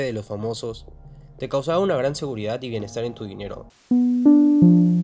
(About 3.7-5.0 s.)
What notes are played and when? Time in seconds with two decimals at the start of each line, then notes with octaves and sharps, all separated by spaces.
3.91 B3
4.26 D4
4.62 F3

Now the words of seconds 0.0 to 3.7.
de los famosos. Te causaba una gran seguridad y bienestar en tu dinero.